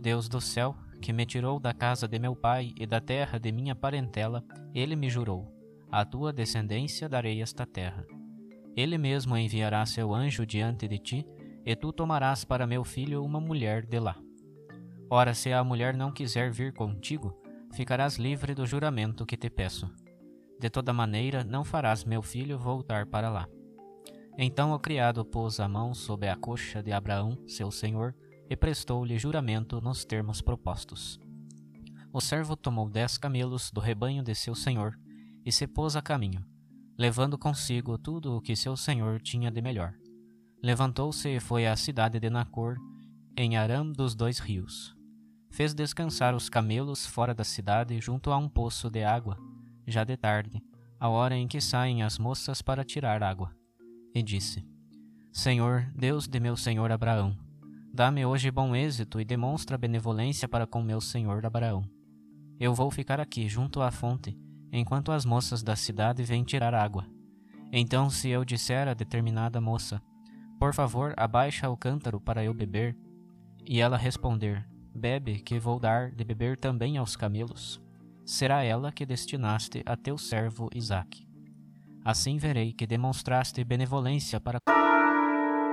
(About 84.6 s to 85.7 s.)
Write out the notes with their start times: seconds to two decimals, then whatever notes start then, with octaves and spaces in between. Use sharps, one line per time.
84.67 D4 E4 A4 A#4